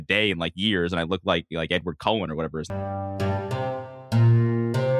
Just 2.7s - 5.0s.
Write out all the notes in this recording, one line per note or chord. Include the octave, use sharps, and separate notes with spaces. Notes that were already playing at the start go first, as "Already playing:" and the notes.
Already playing: G2 G3
G2 G3
C3
A#2
C3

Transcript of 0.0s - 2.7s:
of day in like years, and I looked like like Edward Cullen or whatever his